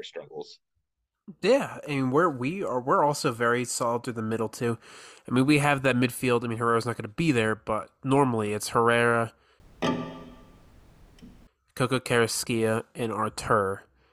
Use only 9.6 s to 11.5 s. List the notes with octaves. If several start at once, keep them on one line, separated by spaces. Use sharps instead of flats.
E2 C3 D4